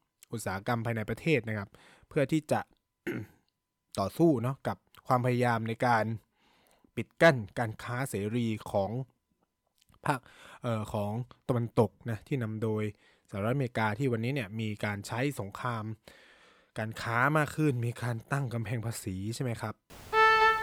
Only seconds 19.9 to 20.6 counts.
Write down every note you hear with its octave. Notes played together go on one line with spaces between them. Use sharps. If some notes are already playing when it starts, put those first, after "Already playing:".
A4